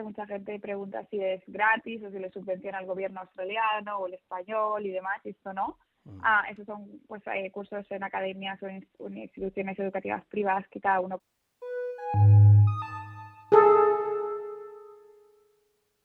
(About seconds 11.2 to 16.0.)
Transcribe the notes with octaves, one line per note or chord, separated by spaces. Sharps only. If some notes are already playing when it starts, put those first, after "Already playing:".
B4
G#5
G#2
D#6
A5
G#4 A4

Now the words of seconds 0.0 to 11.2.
Mucha gente pregunta si es gratis o si le subvenciona el gobierno australiano o el español y demás, y esto no. Ah, esos son pues cursos en academias o en instituciones educativas privadas que cada uno